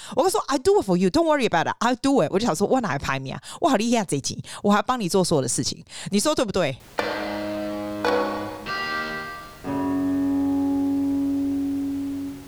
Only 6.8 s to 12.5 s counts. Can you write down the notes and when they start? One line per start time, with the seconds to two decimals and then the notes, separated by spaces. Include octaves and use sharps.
6.99 G#2 D5
8.05 F#3 C#4 B4
8.67 D#2 G4 F5
9.64 F#2 C#3